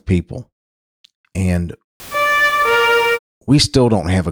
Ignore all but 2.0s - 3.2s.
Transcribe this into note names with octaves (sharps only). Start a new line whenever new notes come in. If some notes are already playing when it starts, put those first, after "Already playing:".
D5
A#4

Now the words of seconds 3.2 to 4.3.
we still don't have a